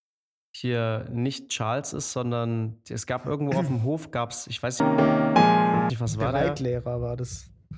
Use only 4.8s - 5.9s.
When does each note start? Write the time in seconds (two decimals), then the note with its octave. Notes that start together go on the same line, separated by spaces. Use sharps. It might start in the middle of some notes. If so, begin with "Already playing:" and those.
Already playing: C3 D#3 A#3 C#4 A#5
4.98 C3 D#3 A#3 C#4
5.36 A#2 F3 G#3 G#5
5.73 A#2 F3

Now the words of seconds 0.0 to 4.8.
hier nicht Charles ist, sondern es gab irgendwo auf dem Hof, gab es, ich weiß